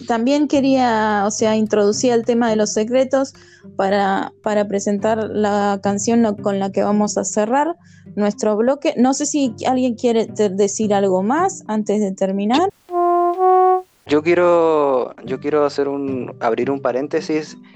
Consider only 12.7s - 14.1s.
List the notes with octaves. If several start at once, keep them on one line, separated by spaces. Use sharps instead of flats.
F4
F#4